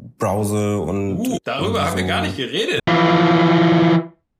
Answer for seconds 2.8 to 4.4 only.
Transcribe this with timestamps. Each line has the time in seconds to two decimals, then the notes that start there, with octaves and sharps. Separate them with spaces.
2.88 E3 F3